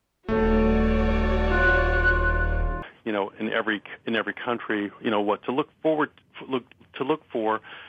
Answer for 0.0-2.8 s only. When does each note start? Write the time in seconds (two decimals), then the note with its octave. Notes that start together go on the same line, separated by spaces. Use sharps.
0.28 D#1 A3 F#4 C#5 D5
1.51 F4 F#6